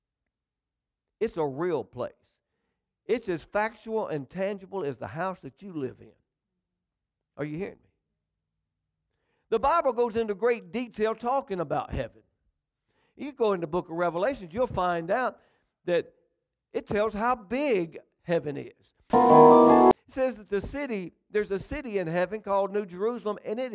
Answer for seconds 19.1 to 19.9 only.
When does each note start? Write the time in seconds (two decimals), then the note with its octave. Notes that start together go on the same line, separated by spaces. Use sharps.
19.13 B3 F4 A#4
19.30 D#3 B3 E4
19.51 D6
19.67 F#4 G#4 A4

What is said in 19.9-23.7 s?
It says that the city, there's a city in heaven called New Jerusalem, and it